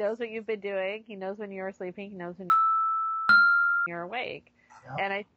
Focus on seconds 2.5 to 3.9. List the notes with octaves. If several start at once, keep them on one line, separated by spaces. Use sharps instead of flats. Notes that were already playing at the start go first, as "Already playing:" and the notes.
Already playing: E6
F6